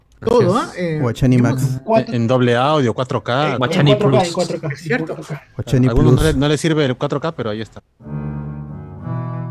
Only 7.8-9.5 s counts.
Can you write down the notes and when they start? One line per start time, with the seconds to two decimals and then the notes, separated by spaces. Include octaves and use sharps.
8.01 D2 D#3
8.68 F#2
9.00 B2 E3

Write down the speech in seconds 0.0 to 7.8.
Todo, ¿ah? Eh, Guachani Max. Cuatro- En doble audio, 4K. en Guachani 4K, Plus. en 4K, Es cierto. en 4K. Guachani A algunos no le, no le sirve el 4K, pero ahí está.